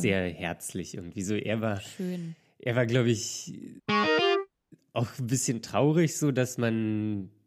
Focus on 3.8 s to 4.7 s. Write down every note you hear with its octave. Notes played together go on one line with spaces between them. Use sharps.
G#3 C#6
D#4 A#4
F4 G4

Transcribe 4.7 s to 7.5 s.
auch ein bisschen traurig, so dass man